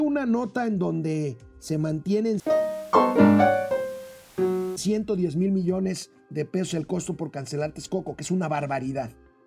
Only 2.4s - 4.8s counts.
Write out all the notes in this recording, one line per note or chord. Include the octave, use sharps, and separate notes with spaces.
D#4 D#5
B3 D#4 A4 C5 C6 C#6
G#2 D4 D#4 A#4
C#5 D5 F#5
C5
F#3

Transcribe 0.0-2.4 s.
una nota en donde se mantienen